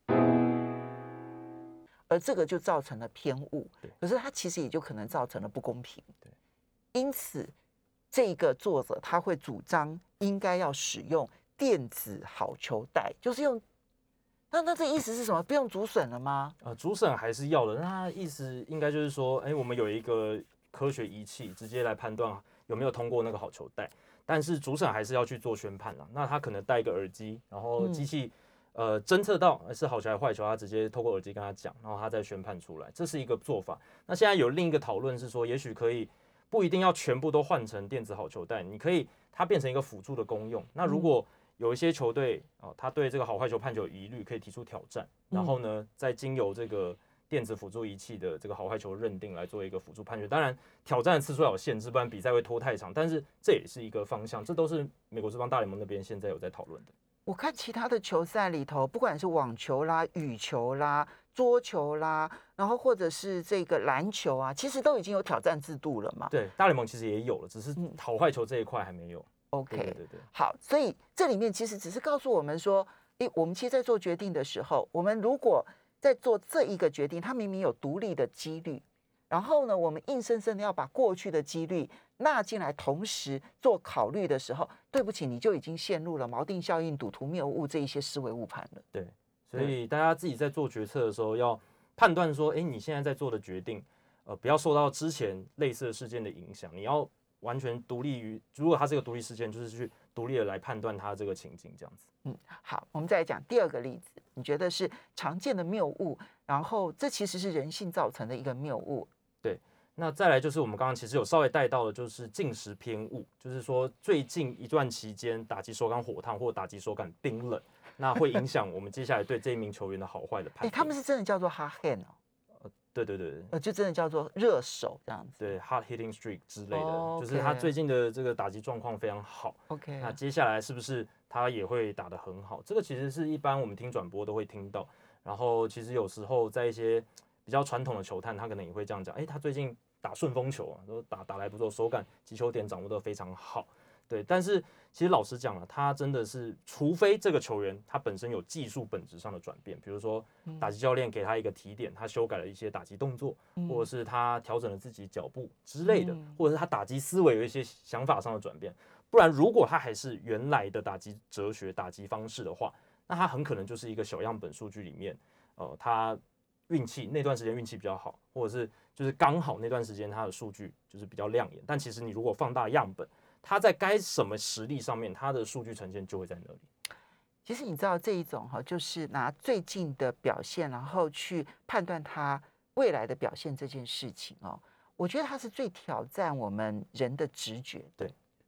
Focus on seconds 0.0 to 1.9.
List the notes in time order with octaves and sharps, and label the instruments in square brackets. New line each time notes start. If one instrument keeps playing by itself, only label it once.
[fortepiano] B2 B3 C4 E4 G#4